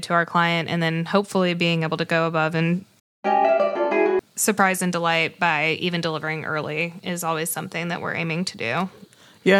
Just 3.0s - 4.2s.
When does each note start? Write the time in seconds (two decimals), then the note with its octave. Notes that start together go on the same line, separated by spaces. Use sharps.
3.24 C#4 G4 D#5 G#5
3.44 E5 F5
3.60 D5
3.75 C#4 F4 A4
3.91 E4 F#4 G#4
4.06 F#4